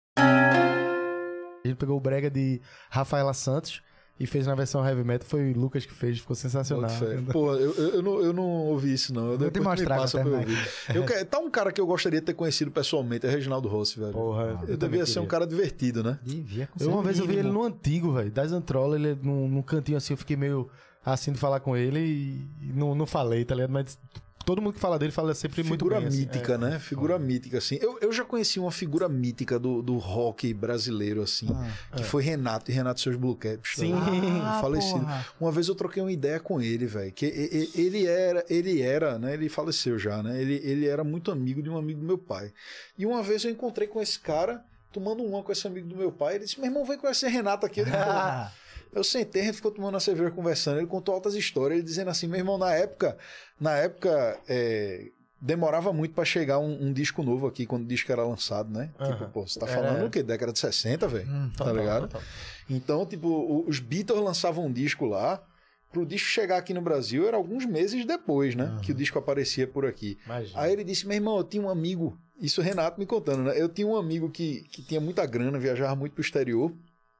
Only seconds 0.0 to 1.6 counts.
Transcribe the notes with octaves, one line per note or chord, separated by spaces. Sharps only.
C3 C#4
F4 C5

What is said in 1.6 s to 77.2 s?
A gente pegou o brega de Rafaela Santos e fez na versão heavy metal. Foi o Lucas que fez, ficou sensacional. Pô, eu, eu, eu não, eu não ouvi isso, não. Eu Vou te mostrar me passa pra eu ouvir. Eu que- tá um cara que eu gostaria de ter conhecido pessoalmente, é Reginaldo Rossi, velho. Porra, eu eu devia ser um cara divertido, né? Devia com Eu uma vez eu vi ele no antigo, velho, das Antrola, ele num, num cantinho assim, eu fiquei meio assim de falar com ele e, e não, não falei, tá ligado? Mas todo mundo que fala dele fala sempre muito Figura bem. assim. mítica, É. né? Figura mítica, assim. Eu, eu já conheci uma figura mítica do, do rock brasileiro, assim, que foi Renato e Renato seus Blue Caps. Sim. Ah, falecido. porra. Uma vez eu troquei uma ideia com ele, velho. Que ele era, ele era, né? Ele faleceu já, né? Ele, ele era muito amigo de um amigo do meu pai. E uma vez eu encontrei com esse cara, tomando uma com esse amigo do meu pai. Ele disse: Meu irmão, vem conhecer Renato aqui. Eu, Ah, eu sentei, a gente ficou tomando uma cerveja conversando. Ele contou altas histórias, ele dizendo assim: Meu irmão, na época, na época, é, demorava muito pra chegar um, um disco novo aqui, quando o disco era lançado, né? Aham. Tipo, pô, você tá Era- falando o quê? Década de 60, velho? Hum, tá Total, ligado? total. Então, tipo, os Beatles lançavam um disco lá. Pro disco chegar aqui no Brasil era alguns meses depois, né? Que o disco aparecia por aqui. Imagina. Aí ele disse: Meu irmão, eu tinha um amigo. Isso o Renato me contando, né? Eu tinha um amigo que, que tinha muita grana, viajava muito pro exterior.